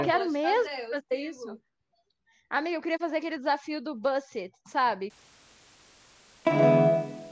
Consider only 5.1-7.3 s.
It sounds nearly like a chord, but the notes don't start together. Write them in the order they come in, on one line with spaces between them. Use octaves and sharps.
E4 D3 G#3 E3 B3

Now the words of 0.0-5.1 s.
eu quero mesmo fazer, fazer isso. Amiga, eu queria fazer aquele desafio do Busset, sabe?